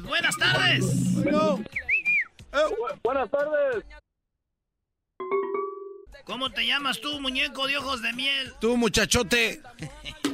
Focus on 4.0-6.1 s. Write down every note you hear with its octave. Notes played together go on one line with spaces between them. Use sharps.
F#4
G4
F4
G#4